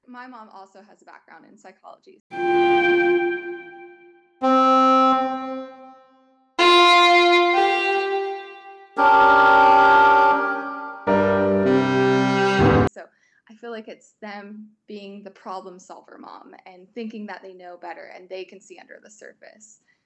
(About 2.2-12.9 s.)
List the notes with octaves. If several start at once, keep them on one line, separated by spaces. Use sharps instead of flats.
F4 G5
C4
F4
G4
C#4 D4 G4 A#4
G2 G3 A#4 D5 E5
C3 G3
D#1 D2 G#2 B3